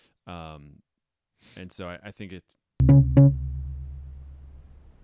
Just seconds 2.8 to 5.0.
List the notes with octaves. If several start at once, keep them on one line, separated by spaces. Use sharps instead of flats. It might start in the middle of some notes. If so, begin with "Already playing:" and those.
Already playing: C#2 C3
C#3 C#4
C#3 C#4